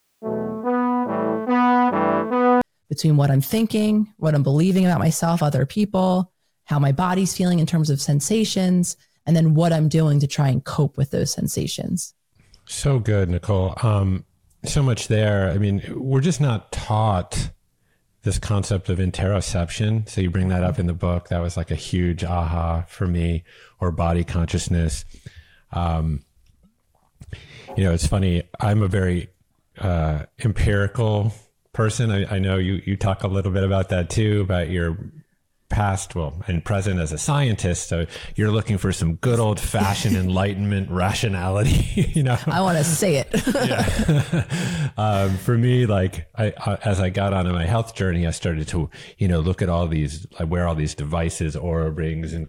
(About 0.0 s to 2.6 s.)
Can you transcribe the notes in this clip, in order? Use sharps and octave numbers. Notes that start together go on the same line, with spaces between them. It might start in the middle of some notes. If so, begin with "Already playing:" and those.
E2 B2 F#3 A3
B3
A2 E3 G3 A3
B3
G2 E3 G3 A3
B3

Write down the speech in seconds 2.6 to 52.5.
between what I'm thinking, what I'm believing about myself, other people, how my body's feeling in terms of sensations, and then what I'm doing to try and cope with those sensations. So good, Nicole. Um, so much there. I mean, we're just not taught this concept of interoception. So you bring that up in the book. That was like a huge aha for me, or body consciousness. Um, you know, it's funny. I'm a very uh, empirical person. I, I, know you you talk a little bit about that too, about your past, well, and present as a scientist. So you're looking for some good old fashioned enlightenment rationality, you know? I want to say it. yeah. um, for me, like I, uh, as I got onto my health journey, I started to, you know, look at all these, I wear all these devices, Oura rings and